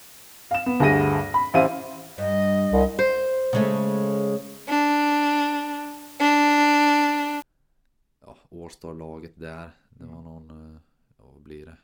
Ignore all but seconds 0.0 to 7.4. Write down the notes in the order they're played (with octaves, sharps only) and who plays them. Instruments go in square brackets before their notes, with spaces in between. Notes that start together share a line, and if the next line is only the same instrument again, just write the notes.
[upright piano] F5 E7
B3
D2 G2 G#4 E5 A#6 D#7
B5
A1 E4 G4 C5 F5 D#7
[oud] G2 [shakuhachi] D#5
[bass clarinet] C2
[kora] C5
[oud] C#3 G#3 A3
[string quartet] D4
D4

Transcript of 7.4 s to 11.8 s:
ja, All-star-laget där. Det var någon, eh, ja, vad blir det?